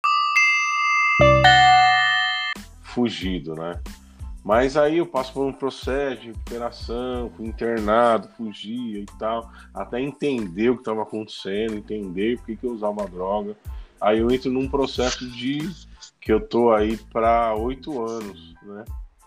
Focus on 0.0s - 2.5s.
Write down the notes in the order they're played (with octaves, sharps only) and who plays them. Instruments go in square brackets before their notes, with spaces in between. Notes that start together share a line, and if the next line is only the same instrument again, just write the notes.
[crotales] D6 D#6
C7 E7
[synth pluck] C2 D5
[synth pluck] F#5 [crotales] A6 A#6 G7